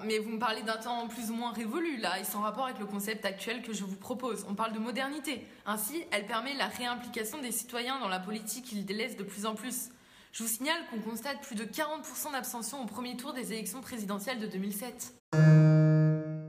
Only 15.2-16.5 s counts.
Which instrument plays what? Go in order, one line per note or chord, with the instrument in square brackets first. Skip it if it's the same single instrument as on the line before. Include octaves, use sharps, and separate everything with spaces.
[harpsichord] D#3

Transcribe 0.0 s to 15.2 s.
Mais vous me parlez d'un temps plus ou moins révolu, là, et sans rapport avec le concept actuel que je vous propose. On parle de modernité. Ainsi, elle permet la réimplication des citoyens dans la politique qu'ils délaissent de plus en plus. Je vous signale qu'on constate plus de 40% d'abstention au premier tour des élections présidentielles de 2007.